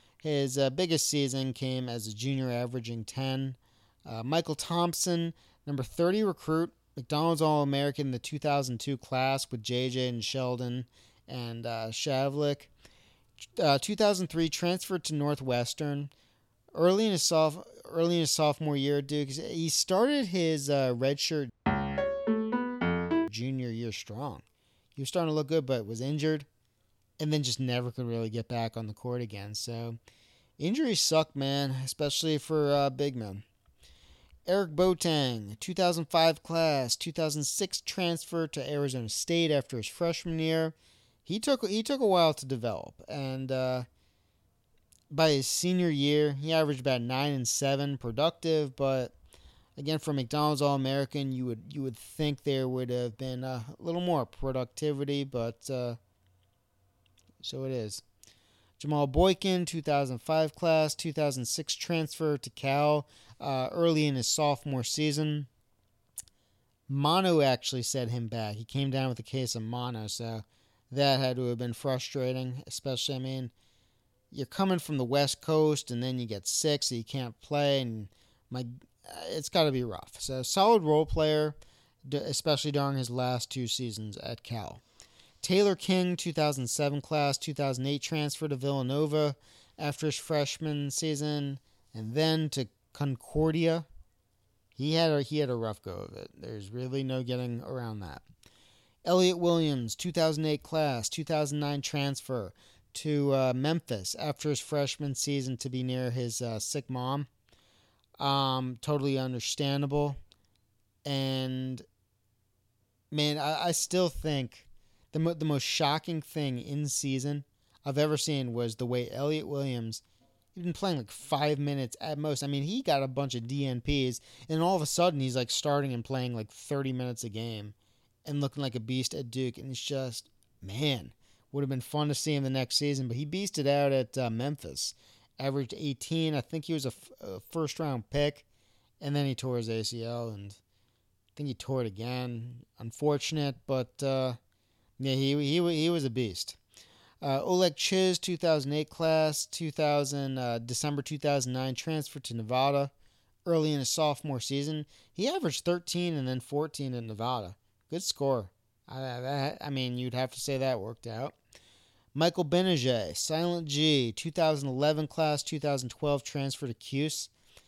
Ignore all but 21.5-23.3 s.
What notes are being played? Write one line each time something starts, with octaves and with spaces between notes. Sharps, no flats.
C#2
C#5
A3
B3
F2
E4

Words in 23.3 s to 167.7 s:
junior year strong. He was starting to look good, but was injured, and then just never could really get back on the court again. So injuries suck, man, especially for uh, big men. Eric Boateng, 2005 class, 2006 transfer to Arizona State after his freshman year. He took he took a while to develop, and uh, by his senior year, he averaged about nine and seven, productive. But again, for McDonald's All American, you would you would think there would have been a little more productivity, but uh, so it is. Jamal Boykin, 2005 class, 2006 transfer to Cal uh, early in his sophomore season. Mono actually set him back. He came down with a case of mono, so that had to have been frustrating. Especially, I mean, you're coming from the West Coast and then you get sick, so you can't play, and my, uh, it's got to be rough. So, solid role player, especially during his last two seasons at Cal. Taylor King, 2007 class, 2008 transfer to Villanova after his freshman season, and then to Concordia. He had a, he had a rough go of it. There's really no getting around that. Elliot Williams, 2008 class, 2009 transfer to uh, Memphis after his freshman season to be near his uh, sick mom. Um, totally understandable. And man, I, I still think the mo- the most shocking thing in season I've ever seen was the way Elliot Williams. He'd been playing like five minutes at most. I mean, he got a bunch of DNPs, and all of a sudden he's like starting and playing like 30 minutes a game, and looking like a beast at Duke. And it's just, man, would have been fun to see him the next season. But he beasted out at uh, Memphis, averaged 18. I think he was a, f- a first round pick, and then he tore his ACL, and I think he tore it again. Unfortunate, but. Uh, yeah, he he he was a beast. Uh, Olek Czyz, 2008 class, 2000 uh, December 2009 transfer to Nevada. Early in his sophomore season, he averaged 13 and then 14 in Nevada. Good score. I, I, I mean, you'd have to say that worked out. Michael Gbinije, Silent G, 2011 class, 2012 transfer to Cuse.